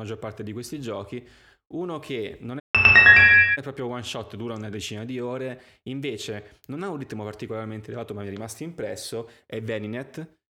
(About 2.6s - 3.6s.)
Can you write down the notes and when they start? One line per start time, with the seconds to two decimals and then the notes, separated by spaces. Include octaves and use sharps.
2.75 E7
2.85 E7
2.96 A#6
3.06 G#6
3.16 D7